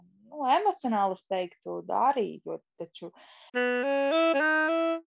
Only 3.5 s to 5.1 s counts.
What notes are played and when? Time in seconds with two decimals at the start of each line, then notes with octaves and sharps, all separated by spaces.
3.55 B3
3.83 C#4
4.12 E4
4.34 C#4
4.40 D#4
4.68 E4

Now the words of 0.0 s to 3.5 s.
Nu, emocionāli es teiktu, arī, jo taču